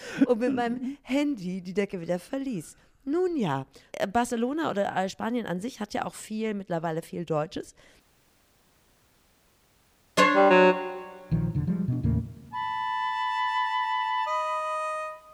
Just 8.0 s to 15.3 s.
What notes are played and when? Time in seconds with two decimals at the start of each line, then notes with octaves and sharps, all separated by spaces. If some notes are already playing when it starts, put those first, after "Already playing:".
10.17 D4 C5 C#5
10.36 G3
10.50 F#3
11.31 A#1 D#3 F3
11.55 F1 D3
11.67 F3 G3 G#3
11.88 B2 D4
12.03 D#2 A2 C#3 A#3
12.53 A5 B5
14.26 D#5